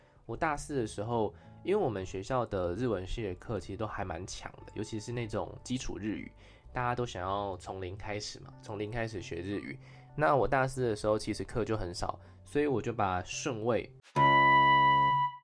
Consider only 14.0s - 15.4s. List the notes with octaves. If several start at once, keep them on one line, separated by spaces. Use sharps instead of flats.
C#2 B5